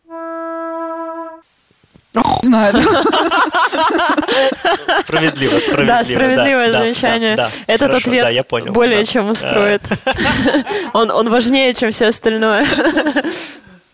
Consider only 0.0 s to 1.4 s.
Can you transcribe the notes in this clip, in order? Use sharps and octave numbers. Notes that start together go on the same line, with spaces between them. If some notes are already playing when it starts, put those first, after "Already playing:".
E4